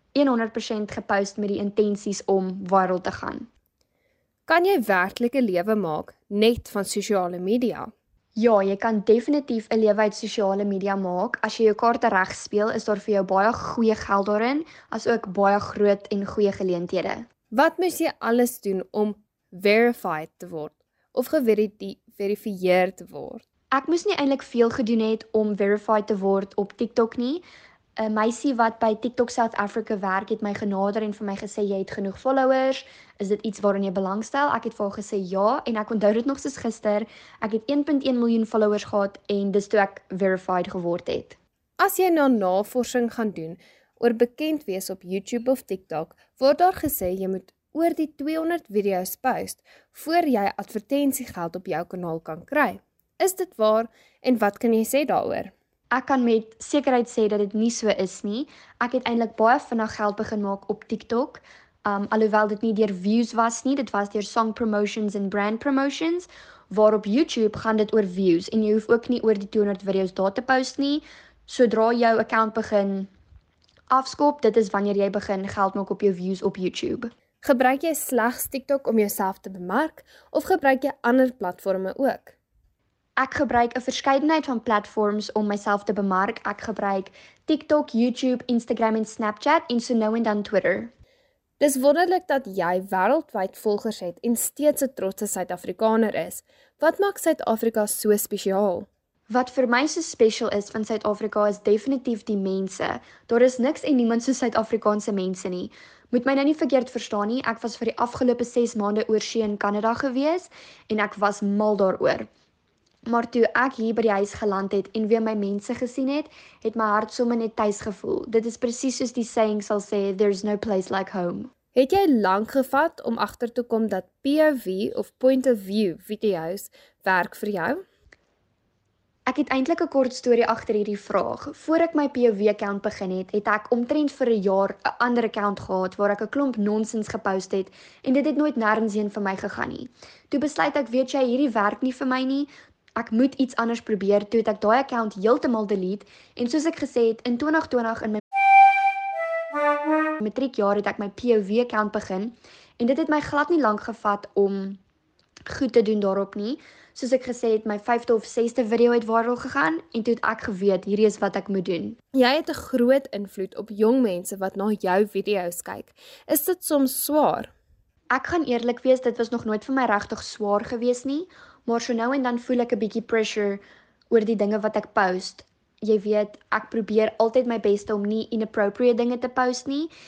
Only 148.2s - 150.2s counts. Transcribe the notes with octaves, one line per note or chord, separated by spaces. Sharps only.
G5
E5
D4
D#4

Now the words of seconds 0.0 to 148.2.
100% gepost met die intensies om viral te gaan. Kan jy werklik 'n lewe maak net van sosiale media? Ja, jy kan definitief 'n lewe uit sosiale media maak. As jy jou kaarte reg speel, is daar vir jou baie goeie geld daarin, asook baie groot en goeie geleenthede. Wat moet jy alles doen om verified te word of geverifieer te word? Ek moes nie eintlik veel gedoen het om verified te word op TikTok nie. 'n meisie wat by TikTok South Africa werk het my genader en vir my gesê jy het genoeg followers. Is dit iets waaraan jy belangstel? Ek het vir haar gesê ja en ek onthou dit nog soos gister. Ek het 1.1 miljoen followers gehad en dis toe ek verified geword het. As jy nou navorsing gaan doen oor bekend wees op YouTube of TikTok, word daar gesê jy moet oor die 200 video's post voor jy advertensiegeld op jou kanaal kan kry. Is dit waar en wat kan jy sê daaroor? Ek kan met sekerheid sê dat dit nie so is nie. Ek het eintlik baie vinnig geld begin maak op TikTok. Um alhoewel dit nie deur views was nie, dit was deur song promotions en brand promotions. Waar op YouTube gaan dit oor views en jy hoef ook nie oor die 200 video's daar te post nie. Sodra jou account begin afskop, dit is wanneer jy begin geld maak op jou views op YouTube. Gebruik jy slegs TikTok om jouself te bemark of gebruik jy ander platforms ook? Ek gebruik 'n verskeidenheid van platforms om myself te bemark. Ek gebruik TikTok, YouTube, Instagram en Snapchat en so nou en dan Twitter. Dis wonderlik dat jy wêreldwyd volgers het en steeds 'n trotse Suid-Afrikaner is. Wat maak Suid-Afrika so spesiaal? Wat vir my so spesiaal is van Suid-Afrika is definitief die mense. Daar is niks en niemand so Suid-Afrikaanse mense nie. Moet my nou nie verkeerd verstaan nie. Ek was vir die afgelope 6 maande oor see in Kanada gewees en ek was mal daaroor. Maar toe ek hier by die huis geland het en weer my mense gesien het, het my hart sommer net tuis gevoel. Dit is presies soos die saying sal sê, there's no place like home. Het jy lank gevat om agter te kom dat POV of point of view video's werk vir jou? Ek het eintlik 'n kort storie agter hierdie vraag. Voor ek my POV-account begin het, het ek omtrent vir 'n jaar 'n ander account gehad waar ek 'n klomp nonsens gepost het en dit het nooit nêrens heen vir my gegaan nie. Toe besluit ek, weet jy, hierdie werk nie vir my nie. Ek moet iets anders probeer. Toe ek daai account heeltemal delete en soos ek gesê het, in 2020 in my